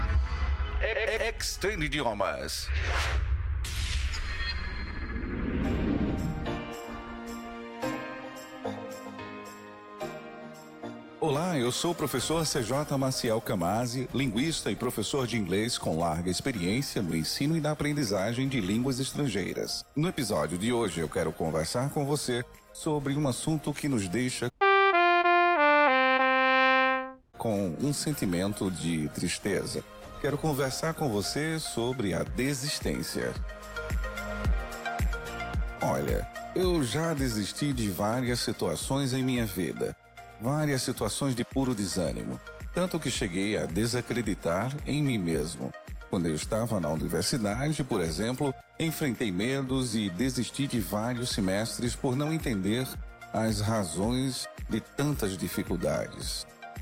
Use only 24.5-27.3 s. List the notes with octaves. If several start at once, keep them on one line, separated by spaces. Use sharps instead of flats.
G4
F4
F4
D4
C4
C4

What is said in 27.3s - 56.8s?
com um sentimento de tristeza. Quero conversar com você sobre a desistência. Olha, eu já desisti de várias situações em minha vida, várias situações de puro desânimo tanto que cheguei a desacreditar em mim mesmo. Quando eu estava na universidade, por exemplo, enfrentei medos e desisti de vários semestres por não entender as razões de tantas dificuldades.